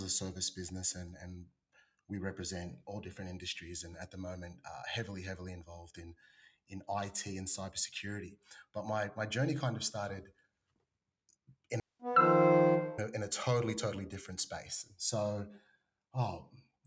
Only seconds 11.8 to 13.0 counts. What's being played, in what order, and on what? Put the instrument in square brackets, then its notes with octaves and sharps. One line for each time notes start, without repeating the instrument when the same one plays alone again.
[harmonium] B3
[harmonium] D#3 F3 C5 [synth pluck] E6